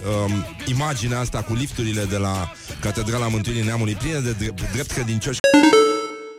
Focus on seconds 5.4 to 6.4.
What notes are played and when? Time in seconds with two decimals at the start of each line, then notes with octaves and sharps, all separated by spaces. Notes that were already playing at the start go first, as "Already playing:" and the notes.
5.44 C#5
5.54 D4
5.63 D#4
5.73 A4